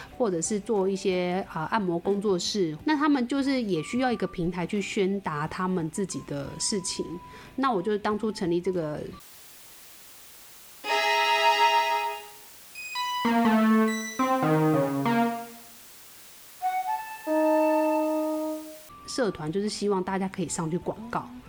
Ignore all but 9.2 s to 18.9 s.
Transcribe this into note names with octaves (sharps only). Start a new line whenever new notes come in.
G#4 E5 A#5
D#7
B5
A#3
A3
B6
C4
D#3
C#3
A#3
F#5
A5
D#4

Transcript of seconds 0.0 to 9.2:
或者是做一些啊按摩工作室。那他们就是也需要一个平台去宣达他们自己的事情。那我就当初成立这个。